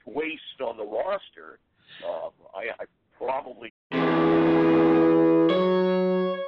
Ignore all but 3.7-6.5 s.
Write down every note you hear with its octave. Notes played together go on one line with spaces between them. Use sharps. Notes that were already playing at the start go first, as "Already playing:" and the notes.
E2 C3 E3 G#4
F#3 C#5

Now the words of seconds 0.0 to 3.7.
waste on the roster. Um, I, I probably